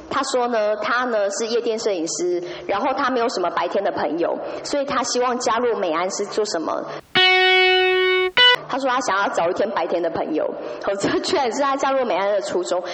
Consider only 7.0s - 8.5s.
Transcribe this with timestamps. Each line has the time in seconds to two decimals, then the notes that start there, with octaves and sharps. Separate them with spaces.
7.17 F#4
8.38 B4